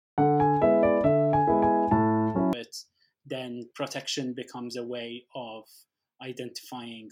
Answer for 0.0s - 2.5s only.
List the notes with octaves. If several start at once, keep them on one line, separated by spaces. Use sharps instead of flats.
D3 F#5
G#5
G#3 B3 E4 E5
D5
D3 E5
G#5
G#3 B3 E4
G#5
A2 A5
F#3 C#4 E4